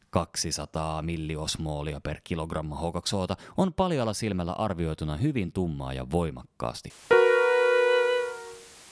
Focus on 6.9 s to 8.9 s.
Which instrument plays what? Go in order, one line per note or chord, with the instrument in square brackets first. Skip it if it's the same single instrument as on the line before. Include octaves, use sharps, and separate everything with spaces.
[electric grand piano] F#4 A#4 [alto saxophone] B4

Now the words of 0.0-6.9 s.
200 milliosmoolia per kilogramma H2O on paljalla silmällä arvioituna hyvin tummaa ja voimakkaasti